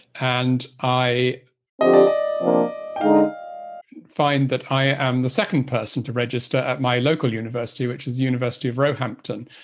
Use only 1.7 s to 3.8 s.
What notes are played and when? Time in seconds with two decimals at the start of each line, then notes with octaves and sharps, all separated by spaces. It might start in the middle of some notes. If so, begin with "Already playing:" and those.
1.80 D3 F3 C4 G4 D#5
1.94 D5
2.07 D#5
2.41 C3 F3 A#3 D4
2.96 G5
3.01 D3 G#3 D#4 F5